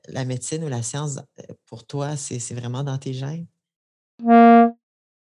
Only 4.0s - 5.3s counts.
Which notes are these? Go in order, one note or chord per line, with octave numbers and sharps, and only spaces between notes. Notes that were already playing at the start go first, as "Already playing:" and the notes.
A#3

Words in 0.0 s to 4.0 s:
la médecine ou la science, euh, pour toi, c'est vraiment dans tes gènes?